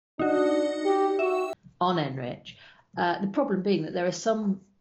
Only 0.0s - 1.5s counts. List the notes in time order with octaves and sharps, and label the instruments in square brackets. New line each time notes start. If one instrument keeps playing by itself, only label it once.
[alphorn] D4 [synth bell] D#4 F#4
[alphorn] G4
[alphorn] F#4 [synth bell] E5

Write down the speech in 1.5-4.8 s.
on NRICH. Uh, the problem being that there are some